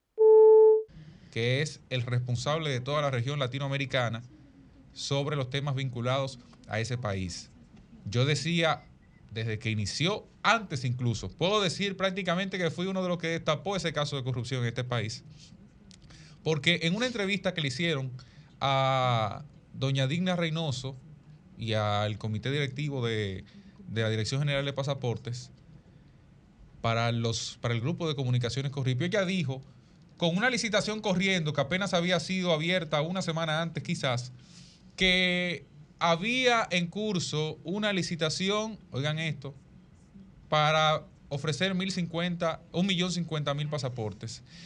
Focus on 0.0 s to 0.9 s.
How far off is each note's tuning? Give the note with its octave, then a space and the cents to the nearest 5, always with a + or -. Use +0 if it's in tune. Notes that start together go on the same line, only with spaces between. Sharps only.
A4 -15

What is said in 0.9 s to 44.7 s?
que es el responsable de toda la región latinoamericana, sobre los temas vinculados a ese país. Yo decía desde que inició, antes incluso, puedo decir prácticamente que fui uno de los que destapó ese caso de corrupción en este país. Porque en una entrevista que le hicieron a doña Digna Reynoso y al comité directivo de, la Dirección General de Pasaportes, para, los, para el grupo de comunicaciones Corripio, ella dijo, con una licitación corriendo que apenas había sido abierta una semana antes quizás, que había en curso una licitación, oigan esto, para ofrecer 1050, 1.050.000 pasaportes.